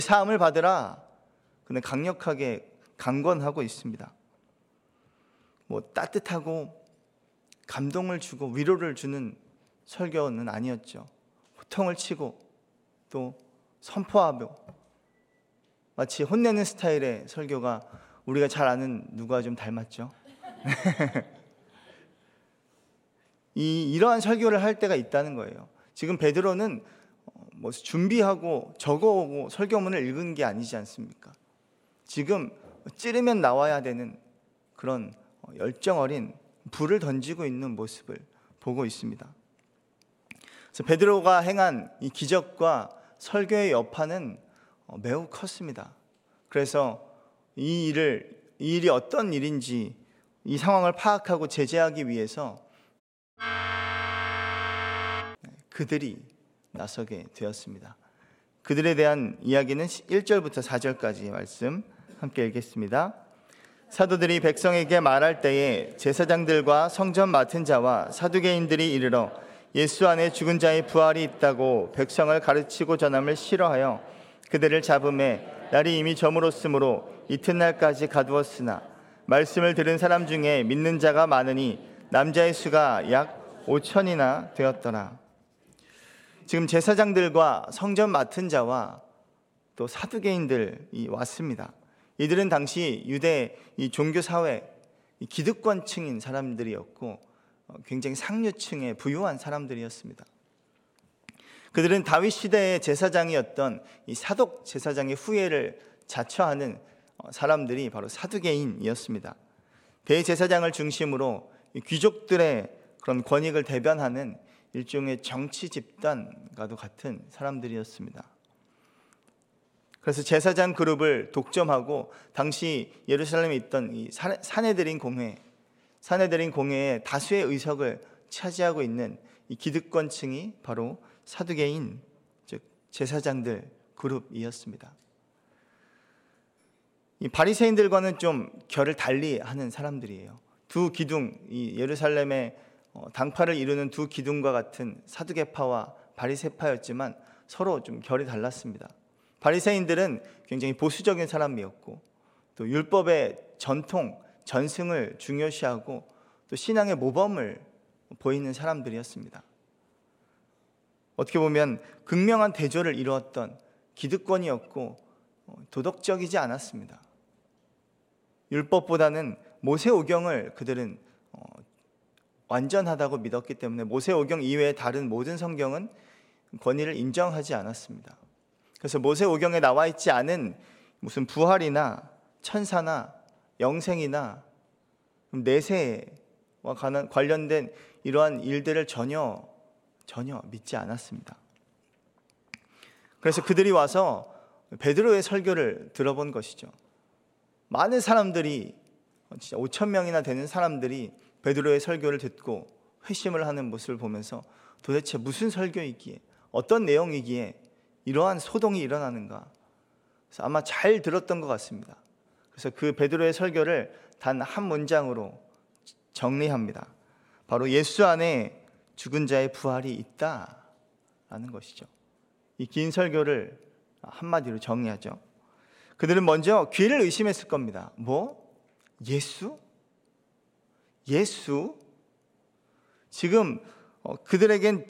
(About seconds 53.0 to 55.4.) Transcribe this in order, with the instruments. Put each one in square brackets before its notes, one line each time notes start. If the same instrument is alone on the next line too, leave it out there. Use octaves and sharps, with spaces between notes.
[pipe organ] F#2 A#3 A4 C#6 G6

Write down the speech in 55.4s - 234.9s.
그들이 나서게 되었습니다. 그들에 대한 이야기는 1절부터 4절까지 말씀 함께 읽겠습니다. 사도들이 백성에게 말할 때에 제사장들과 성전 맡은 자와 사두개인들이 이르러 예수 안에 죽은 자의 부활이 있다고 백성을 가르치고 전함을 싫어하여 그들을 잡음에 날이 이미 저물었으므로 이튿날까지 가두었으나 말씀을 들은 사람 중에 믿는 자가 많으니 남자의 수가 약 5천이나 되었더라. 지금 제사장들과 성전 맡은 자와 또 사두개인들이 왔습니다. 이들은 당시 유대 이 종교 사회 기득권층인 사람들이었고 어, 굉장히 상류층의 부유한 사람들이었습니다. 그들은 다윗 시대의 제사장이었던 이 사독 제사장의 후예를 자처하는 어, 사람들이 바로 사두개인이었습니다. 대제사장을 중심으로 귀족들의 그런 권익을 대변하는 일종의 정치 집단과도 같은 사람들이었습니다. 그래서 제사장 그룹을 독점하고 당시 예루살렘에 있던 이 사내들인 공회, 사내들인 공회의 다수의 의석을 차지하고 있는 이 기득권층이 바로 사두개인, 즉 제사장들 그룹이었습니다. 이 바리새인들과는 좀 결을 달리 하는 사람들이에요. 두 기둥, 이 예루살렘의 어, 당파를 이루는 두 기둥과 같은 사두개파와 바리새파였지만 서로 좀 결이 달랐습니다. 바리새인들은 굉장히 보수적인 사람이었고 또 율법의 전통, 전승을 중요시하고 또 신앙의 모범을 보이는 사람들이었습니다. 어떻게 보면 극명한 대조를 이루었던 기득권이었고 어, 도덕적이지 않았습니다. 율법보다는 모세오경을 그들은 어, 완전하다고 믿었기 때문에 모세오경 이외의 다른 모든 성경은 권위를 인정하지 않았습니다. 그래서 모세오경에 나와 있지 않은 무슨 부활이나 천사나 영생이나 내세와 관련된 이러한 일들을 전혀 전혀 믿지 않았습니다. 그래서 그들이 와서 베드로의 설교를 들어본 것이죠. 많은 사람들이 진짜 5천 명이나 되는 사람들이 베드로의 설교를 듣고 회심을 하는 모습을 보면서 도대체 무슨 설교이기에 어떤 내용이기에 이러한 소동이 일어나는가? 아마 잘 들었던 것 같습니다. 그래서 그 베드로의 설교를 단한 문장으로 정리합니다. 바로 예수 안에 죽은 자의 부활이 있다라는 것이죠. 이긴 설교를 한마디로 정리하죠. 그들은 먼저 귀를 의심했을 겁니다. 뭐? 예수? 예수? 지금 어, 그들에겐